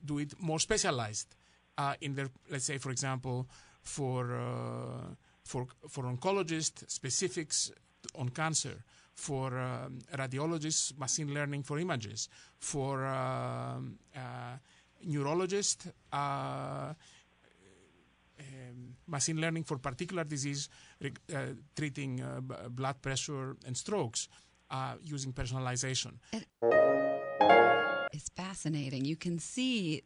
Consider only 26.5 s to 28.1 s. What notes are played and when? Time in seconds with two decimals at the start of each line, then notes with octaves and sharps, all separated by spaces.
26.62 A#2
26.71 C#3 D#5
27.40 G#2 G#5
27.49 A#2 C#5 F5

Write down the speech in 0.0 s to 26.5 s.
do it more specialized uh, in their, let's say, for example, for uh, for for oncologists, specifics on cancer for um, radiologists, machine learning for images, for um, uh, neurologists, uh, um, machine learning for particular disease, uh, treating blood pressure and strokes. Uh, using personalization. It